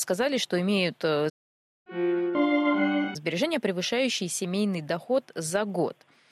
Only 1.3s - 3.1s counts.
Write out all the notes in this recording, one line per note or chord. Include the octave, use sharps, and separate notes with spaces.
F3 F#4
D4 F5 C6
G3 F#5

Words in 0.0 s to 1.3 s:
сказали, что имеют э,